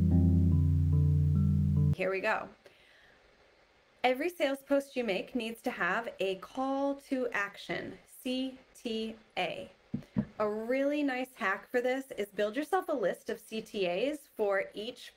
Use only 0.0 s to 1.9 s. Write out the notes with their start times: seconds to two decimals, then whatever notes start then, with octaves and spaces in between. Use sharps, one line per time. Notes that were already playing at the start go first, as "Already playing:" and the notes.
Already playing: F2 E3 G3
0.11 F2
0.52 D3
0.93 D3
1.35 G3
1.76 D3